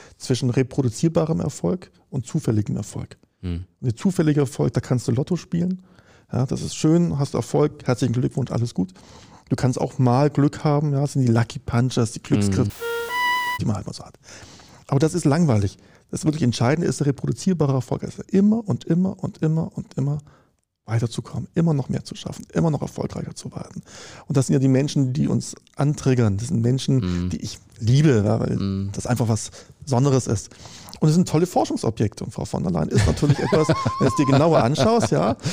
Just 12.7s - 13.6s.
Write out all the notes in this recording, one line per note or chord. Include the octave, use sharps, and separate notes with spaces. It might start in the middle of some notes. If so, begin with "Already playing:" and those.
A#4
B5